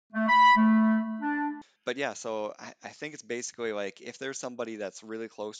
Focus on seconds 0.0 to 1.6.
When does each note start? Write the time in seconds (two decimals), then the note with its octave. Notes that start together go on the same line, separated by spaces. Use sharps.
0.13 A3
0.28 B5
0.57 A3
1.21 D4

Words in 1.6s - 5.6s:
But yeah, so I, I think it's basically like if there's somebody that's really close